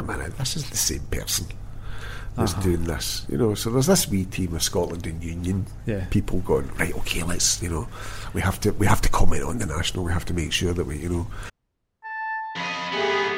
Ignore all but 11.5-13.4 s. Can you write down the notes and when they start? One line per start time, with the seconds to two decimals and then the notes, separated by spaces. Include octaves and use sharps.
12.04 A5
12.56 F2 D#5 B5
12.93 G#2 A3 B3 G4 G#4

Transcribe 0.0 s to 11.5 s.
a minute, this is the same person that's Uh-huh. doing this, you know. So there's this wee team of Scotland and Union Yeah. people going, right, okay, let's, you know, we have to we have to comment on the national, we have to make sure that we, you know,